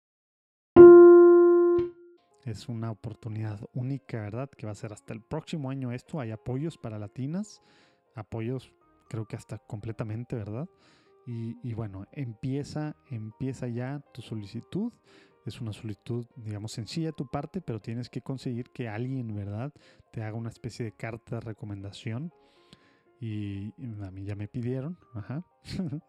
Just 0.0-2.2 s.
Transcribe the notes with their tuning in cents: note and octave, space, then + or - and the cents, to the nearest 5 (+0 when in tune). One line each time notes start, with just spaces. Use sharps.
F4 -5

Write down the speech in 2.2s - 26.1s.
es una oportunidad única, ¿verdad? Que va a ser hasta el próximo año esto. Hay apoyos para latinas, apoyos creo que hasta completamente, ¿verdad? Y, bueno, empieza, empieza ya tu solicitud. Es una solicitud, digamos, sencilla de tu parte, pero tienes que conseguir que alguien, ¿verdad?, te haga una especie de carta de recomendación. Y, a mí ya me pidieron, ajá,